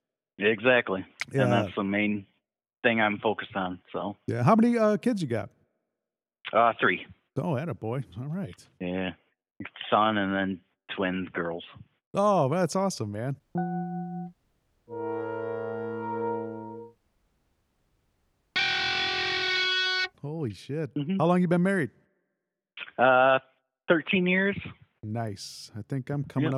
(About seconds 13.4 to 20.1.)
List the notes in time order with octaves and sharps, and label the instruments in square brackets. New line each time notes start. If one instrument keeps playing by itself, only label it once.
[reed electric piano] F3 F#5
[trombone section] A2 A#4
[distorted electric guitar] F#4 G5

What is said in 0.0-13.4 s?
exactly, Yeah. and that's the main thing I'm focused on. So, yeah. How many uh, kids you got? uh, three, Oh, a boy. All right. yeah, son, and then twins, girls. Oh, that's awesome, man.